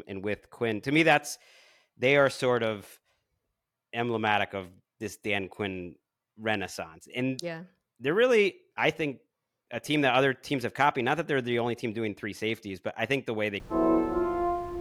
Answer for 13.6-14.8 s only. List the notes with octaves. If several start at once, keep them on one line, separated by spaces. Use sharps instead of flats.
F#3 G3 B3 E4 A4 C5
F4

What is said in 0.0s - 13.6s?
And with Quinn, to me, that's they are sort of emblematic of this Dan Quinn renaissance. And Yeah. they're really, I think, a team that other teams have copied. Not that they're the only team doing three safeties, but I think the way they